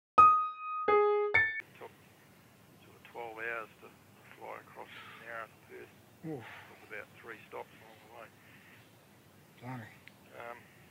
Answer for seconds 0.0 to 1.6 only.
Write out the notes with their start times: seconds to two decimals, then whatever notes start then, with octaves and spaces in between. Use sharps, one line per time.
0.18 D#6
0.88 G#4
1.34 A6 C#7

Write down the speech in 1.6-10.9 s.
It took sort of 12 hours to, fly across Nowra to Perth. Oof. It was about three stops along the way. Blimey. Um,